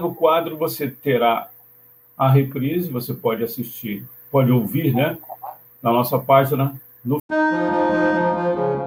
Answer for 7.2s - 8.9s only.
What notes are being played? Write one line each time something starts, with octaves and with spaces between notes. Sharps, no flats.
D#4
F3
D#4
F3
F3
F3
C#3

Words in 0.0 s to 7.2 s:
No quadro você terá a reprise, você pode assistir, pode ouvir, né? Na nossa página no